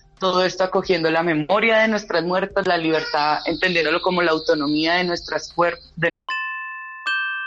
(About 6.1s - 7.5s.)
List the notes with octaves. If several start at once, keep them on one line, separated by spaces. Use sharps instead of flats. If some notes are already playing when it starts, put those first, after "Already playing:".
C6 A6 E7
D6 G6 E7 G7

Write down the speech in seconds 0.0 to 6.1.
todo esto acogiendo la memoria de nuestras muertas, la libertad, entendiéndolo como la autonomía de, nuestras de